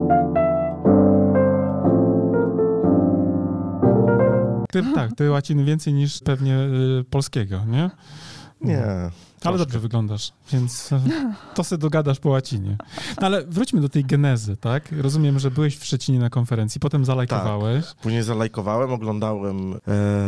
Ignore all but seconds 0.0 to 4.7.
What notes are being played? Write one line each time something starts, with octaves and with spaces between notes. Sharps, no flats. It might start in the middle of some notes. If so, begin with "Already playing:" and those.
Already playing: E2 D3 F3
F5
E5
G1 G2 D3 G3 C4
C5
A1 A2 F3 A3 C4
A#4
A4
A1 G2 F3 C4
C2 A#2 G3 G4
A4
A#4
C5
A#4
C5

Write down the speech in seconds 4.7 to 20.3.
ty, tak, ty łaciny więcej niż pewnie y, polskiego, nie? Nie. Ale dobrze wyglądasz, więc e, to se dogadasz po łacinie. No ale wróćmy do tej genezy, tak? Rozumiem, że byłeś w Szczecinie na konferencji, potem zalajkowałeś. Później zalajkowałem, oglądałem e,